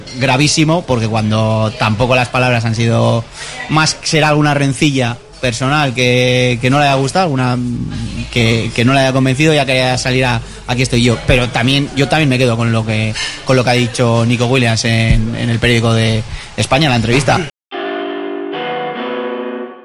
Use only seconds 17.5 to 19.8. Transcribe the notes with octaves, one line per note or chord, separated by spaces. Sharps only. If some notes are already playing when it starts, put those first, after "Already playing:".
D4 F4 G4
D#3 F#3 A#3 A4 B4 F#5
A#3 C4 F#4 B4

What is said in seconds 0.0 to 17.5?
gravísimo, porque cuando tampoco las palabras han sido más será alguna rencilla personal que, que no le haya gustado, mm, que, que no le haya convencido, ya quería salir a aquí estoy yo. Pero también, yo también me quedo con lo que con lo que ha dicho Nico Williams en, en el periódico de España, en la entrevista.